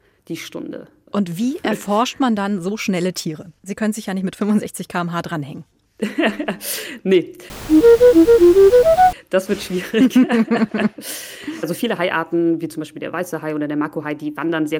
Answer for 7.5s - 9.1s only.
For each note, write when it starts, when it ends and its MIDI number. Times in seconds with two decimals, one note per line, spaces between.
7.70 7.82 63
7.82 7.94 70
8.00 8.13 71
8.14 8.25 64
8.27 8.39 70
8.40 8.51 65
8.55 8.68 67
8.71 8.82 71
8.84 8.93 76
8.97 9.06 78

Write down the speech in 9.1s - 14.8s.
das wird schwierig. also viele Haiarten, wie zum Beispiel der weiße Hai oder der Makohai, die wandern sehr